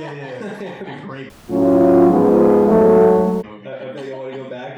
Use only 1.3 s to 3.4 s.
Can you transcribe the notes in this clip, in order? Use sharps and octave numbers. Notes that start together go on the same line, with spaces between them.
A2 F#3 C#4 F4
G#2 F3 G#3 B3
G#2 F#3 A3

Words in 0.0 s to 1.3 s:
yeah, yeah. yeah. Great